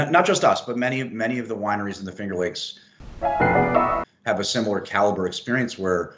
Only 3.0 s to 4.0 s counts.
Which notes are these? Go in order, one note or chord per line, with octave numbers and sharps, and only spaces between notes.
C#5 E5 F5 G#5
F1 B1 F#4 B4 F#6 C7
B3 G#4 D5 F#5
D#5 E5 A#5 B5 C#6 E6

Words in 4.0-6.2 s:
have a similar caliber experience where